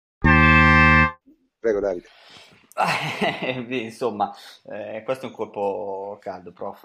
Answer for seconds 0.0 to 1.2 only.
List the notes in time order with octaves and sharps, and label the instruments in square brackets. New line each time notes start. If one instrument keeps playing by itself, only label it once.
[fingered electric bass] D#2 [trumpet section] G4 C5 A5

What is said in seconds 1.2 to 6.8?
Prego Davide. Insomma, eh, questo è un colpo caldo, prof.